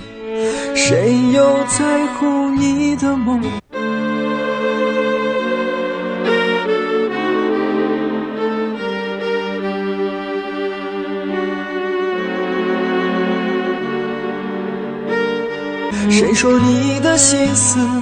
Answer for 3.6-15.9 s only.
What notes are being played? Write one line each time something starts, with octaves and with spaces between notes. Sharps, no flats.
D3 A3 D4 C5
F#3 A#3 D4
A#4
A4
D3 A3 C4 D#4 F#4
G4
A4
G3 D4 A#4
A#4
G4
G3 D4
F#4
F#3 A3 C4 D#4
D3 G3 A#3
A#4
D3 G3 D4 A#4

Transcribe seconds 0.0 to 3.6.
谁又在乎你的梦？